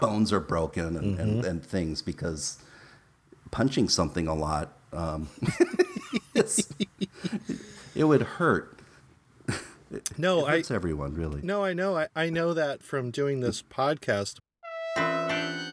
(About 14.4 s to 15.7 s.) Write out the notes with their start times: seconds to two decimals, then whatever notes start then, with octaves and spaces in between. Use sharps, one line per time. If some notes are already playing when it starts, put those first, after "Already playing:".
14.64 E5
14.96 E3 C4 C#4 F4 B4
15.29 D4 G4 F#5 F#6 G6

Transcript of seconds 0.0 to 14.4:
Mm-hmm. bones are broken and, and, and things because punching something a lot, um, it would hurt No, it I hurts everyone really no, I know. I, I know that from doing this podcast.